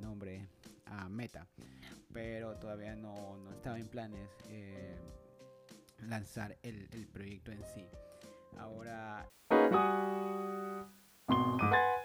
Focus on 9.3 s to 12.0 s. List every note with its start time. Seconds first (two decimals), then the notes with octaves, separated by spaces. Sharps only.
9.50 A#3 C#4 D#4 F#4 G#4 B4
9.71 G3 F#4 F#5 G#5 D#6
11.28 G#1 B2 C6 G7
11.59 G#2 D6 D#7
11.71 B4 F#5 G#5 C6 G#6 A6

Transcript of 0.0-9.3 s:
nombre a Meta, pero todavía no, no estaba en planes eh, lanzar el, el proyecto en sí. Ahora